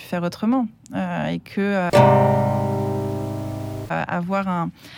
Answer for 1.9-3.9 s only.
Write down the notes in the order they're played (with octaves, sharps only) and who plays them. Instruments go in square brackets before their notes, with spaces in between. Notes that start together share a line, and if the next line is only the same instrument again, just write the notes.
[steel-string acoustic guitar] G#2 C3 G3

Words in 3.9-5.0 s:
avoir un,